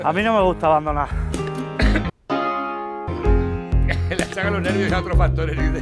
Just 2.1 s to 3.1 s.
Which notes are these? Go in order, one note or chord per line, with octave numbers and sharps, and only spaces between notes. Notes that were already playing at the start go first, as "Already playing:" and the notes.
G#3 C#4 F4 G#4